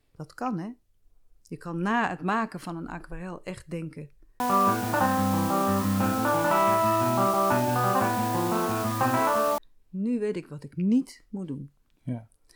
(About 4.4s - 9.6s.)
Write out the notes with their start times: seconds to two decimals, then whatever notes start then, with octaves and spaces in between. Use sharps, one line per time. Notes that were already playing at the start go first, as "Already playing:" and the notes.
Already playing: B3
4.50 G3
4.67 A2
4.83 A2
4.94 D4
5.00 G2 C4
5.18 G2
5.33 E3
5.50 G3
5.67 G2
5.83 G2
6.00 A2 C4
6.18 A2
6.25 D4
6.34 E3
6.44 D4
6.50 G3 E4
6.67 A2
6.83 A2
7.01 B2
7.17 G3
7.34 G3
7.50 B2 D4
7.67 B2
7.76 B3
7.84 G3
7.95 C4
8.01 A2 B3
8.18 A2
8.35 F3
8.52 A3
8.68 A2
8.84 A2
9.01 B2 C4
9.14 A3 E4
9.27 D4
9.35 A3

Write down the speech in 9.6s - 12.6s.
nu weet ik wat ik niet moet doen. Ja.